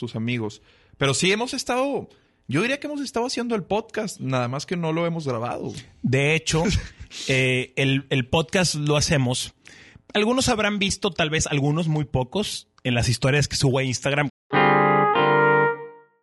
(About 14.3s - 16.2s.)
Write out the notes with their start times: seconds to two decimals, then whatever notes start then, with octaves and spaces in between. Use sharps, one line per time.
14.53 D3 G3 C4 F4 G#4
15.14 D3 G3 C4 F4 A#4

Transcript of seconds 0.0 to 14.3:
tus amigos. Pero sí hemos estado, yo diría que hemos estado haciendo el podcast, nada más que no lo hemos grabado. De hecho, eh, el, el podcast lo hacemos. Algunos habrán visto, tal vez algunos muy pocos, en las historias que subo a Instagram,